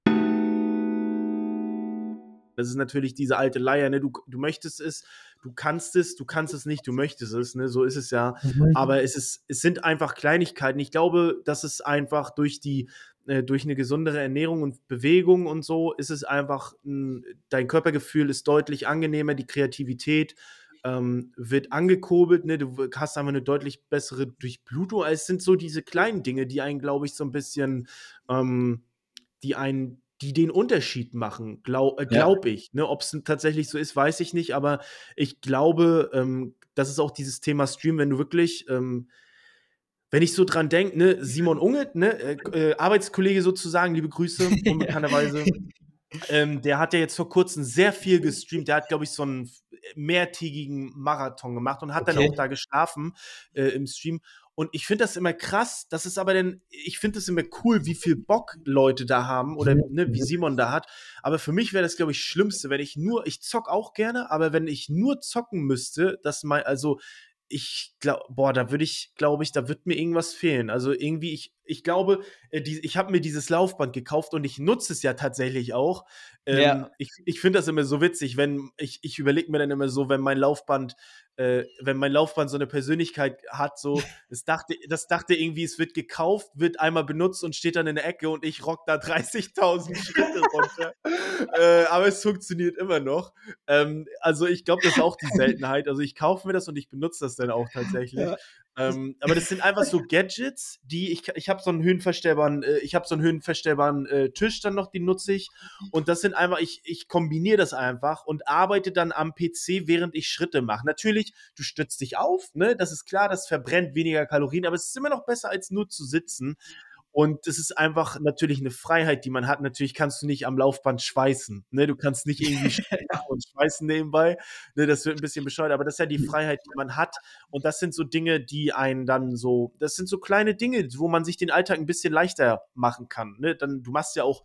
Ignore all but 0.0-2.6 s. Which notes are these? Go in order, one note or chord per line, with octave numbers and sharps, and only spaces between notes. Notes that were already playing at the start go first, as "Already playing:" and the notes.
A3 B3 D#4 F#4 G4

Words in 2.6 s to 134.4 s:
Das ist natürlich diese alte Leier, ne? Du, du möchtest es, du kannst es, du kannst es nicht, du möchtest es, ne? So ist es ja. Aber es ist, es sind einfach Kleinigkeiten. Ich glaube, dass es einfach durch die, äh, durch eine gesundere Ernährung und Bewegung und so ist es einfach, mh, dein Körpergefühl ist deutlich angenehmer, die Kreativität ähm, wird angekurbelt, ne? du hast einfach eine deutlich bessere Durchblutung. Es sind so diese kleinen Dinge, die einen, glaube ich, so ein bisschen, ähm, die einen, die den Unterschied machen, glaube äh, glaub ja. ich. Ne? Ob es tatsächlich so ist, weiß ich nicht, aber ich glaube, ähm, das ist auch dieses Thema Stream, wenn du wirklich ähm, wenn ich so dran denke, ne, Simon Unget, ne, äh, äh, Arbeitskollege sozusagen, liebe Grüße, unbekannterweise, ähm, der hat ja jetzt vor kurzem sehr viel gestreamt. Der hat, glaube ich, so einen mehrtägigen Marathon gemacht und hat okay. dann auch da geschlafen äh, im Stream. Und ich finde das immer krass. Das ist aber dann, ich finde das immer cool, wie viel Bock Leute da haben oder mhm. ne, wie mhm. Simon da hat. Aber für mich wäre das, glaube ich, Schlimmste, wenn ich nur, ich zock auch gerne, aber wenn ich nur zocken müsste, dass mein, also ich glaube, boah, da würde ich, glaube ich, da wird mir irgendwas fehlen. Also irgendwie, ich, ich glaube, äh, die, ich habe mir dieses Laufband gekauft und ich nutze es ja tatsächlich auch. Ähm, ja. Ich, ich finde das immer so witzig, wenn ich, ich überlege mir dann immer so, wenn mein Laufband äh, wenn mein Laufband so eine Persönlichkeit hat, so, das dachte, das dachte irgendwie, es wird gekauft, wird einmal benutzt und steht dann in der Ecke und ich rock da 30.000 Schritte runter. äh, aber es funktioniert immer noch. Ähm, also ich glaube, das ist auch die Seltenheit. Also ich kaufe mir das und ich benutze das dann auch tatsächlich. Ja. Ähm, aber das sind einfach so Gadgets, die ich ich habe so einen höhenverstellbaren äh, ich habe so einen höhenverstellbaren äh, Tisch dann noch, den nutze ich und das sind einfach ich ich kombiniere das einfach und arbeite dann am PC, während ich Schritte mache. Natürlich, du stützt dich auf, ne? Das ist klar, das verbrennt weniger Kalorien, aber es ist immer noch besser als nur zu sitzen. Und es ist einfach natürlich eine Freiheit, die man hat. Natürlich kannst du nicht am Laufband schweißen. Ne? Du kannst nicht irgendwie und schweißen nebenbei. Ne? Das wird ein bisschen bescheuert, aber das ist ja die Freiheit, die man hat. Und das sind so Dinge, die einen dann so, das sind so kleine Dinge, wo man sich den Alltag ein bisschen leichter machen kann. Ne? Dann, du machst ja auch